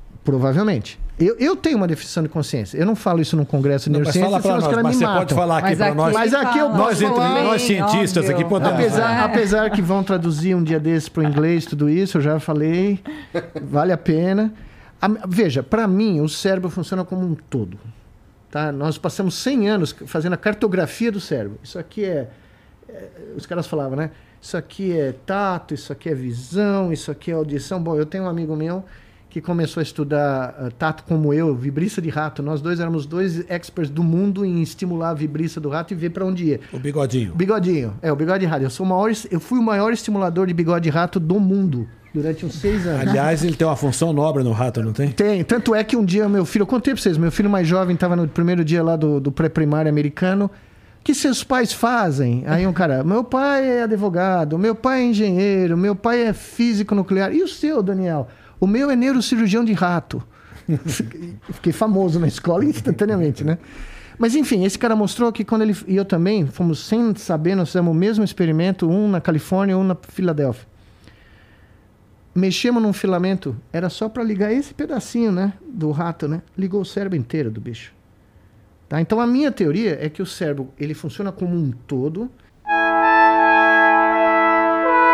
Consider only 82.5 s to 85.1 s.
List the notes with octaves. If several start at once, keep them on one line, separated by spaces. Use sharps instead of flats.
A3 E4 G#5
A5
G#5
E5
B4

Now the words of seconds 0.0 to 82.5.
Provavelmente. Eu, eu tenho uma definição de consciência. Eu não falo isso num congresso de Não, mas neurociência, fala senão nós, mas você matam. pode falar aqui para aqui- nós. Mas aqui eu fala. Nós, entre falar. nós cientistas aqui, óbvio. podemos Apesar, falar. apesar que vão traduzir um dia desses para o inglês, tudo isso, eu já falei, vale a pena. A- veja, para mim, o cérebro funciona como um todo. Tá? Nós passamos 100 anos fazendo a cartografia do cérebro. Isso aqui é, é- Os caras falavam, né? Isso aqui é tato, isso aqui é visão, isso aqui é audição. Bom, eu tenho um amigo meu que começou a estudar ah, tato como eu, vibriça de rato. Nós dois éramos dois experts do mundo em estimular a vibriça do rato e ver para onde ia. O bigodinho. Bigodinho. É, o bigode de rato. Eu, sou o maior, eu fui o maior estimulador de bigode de rato do mundo durante uns seis anos. Aliás, ele tem uma função nobre no rato, não tem? Tem. Tanto é que um dia meu filho, eu contei pra vocês, meu filho mais jovem estava no primeiro dia lá do, do pré-primário americano. Que seus pais fazem? Aí um cara, meu pai é advogado, meu pai é engenheiro, meu pai é físico nuclear. E o seu, Daniel? O meu é neurocirurgião de rato. Fiquei famoso na escola instantaneamente, né? Mas enfim, esse cara mostrou que quando ele e eu também fomos sem saber, nós fizemos o mesmo experimento, um na Califórnia, um na Filadélfia. Mexemos num filamento, era só para ligar esse pedacinho, né, do rato, né? Ligou o cérebro inteiro do bicho. Tá? Então a minha teoria é que o cérebro, ele funciona como um todo,